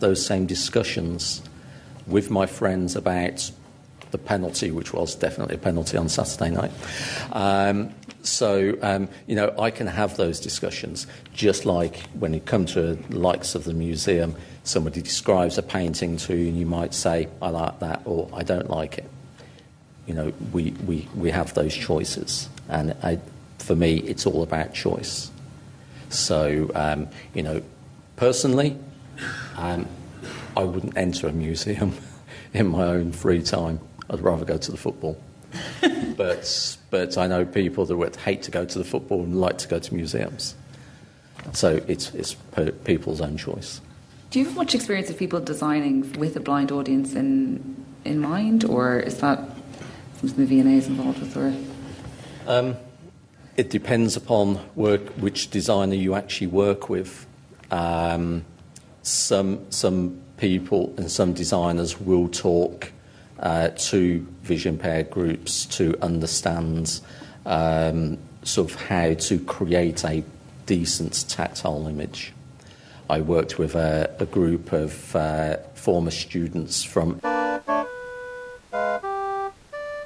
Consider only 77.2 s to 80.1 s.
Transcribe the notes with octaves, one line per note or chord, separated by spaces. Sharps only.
A#3 D4 B4 D5
A3 D4 C#5
B4
G#3 B4 F5
G4
D5